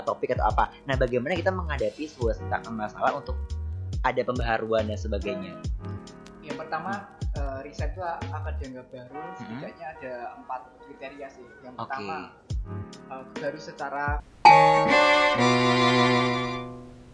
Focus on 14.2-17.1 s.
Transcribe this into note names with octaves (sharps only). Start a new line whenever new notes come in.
D#3 C#5 G#5 A5
D4 F#4 C5
B2 F4 D6